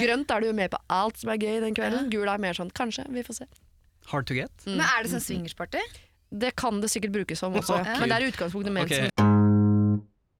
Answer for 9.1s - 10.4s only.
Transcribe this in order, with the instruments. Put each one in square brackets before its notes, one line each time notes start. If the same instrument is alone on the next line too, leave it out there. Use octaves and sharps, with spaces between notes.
[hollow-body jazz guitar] G#2